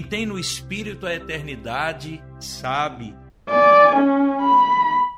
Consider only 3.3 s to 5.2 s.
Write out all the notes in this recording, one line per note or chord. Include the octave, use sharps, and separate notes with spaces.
D5 G#5
C#4
B5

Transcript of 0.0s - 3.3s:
tem no espírito a eternidade sabe